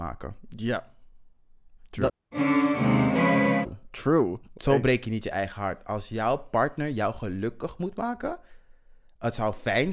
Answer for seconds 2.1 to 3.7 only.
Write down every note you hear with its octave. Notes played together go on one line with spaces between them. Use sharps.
D3 C#4 D4
D#2 C3 G#3
C#3 F3 G#3 B4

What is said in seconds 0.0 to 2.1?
maken. Ja. True.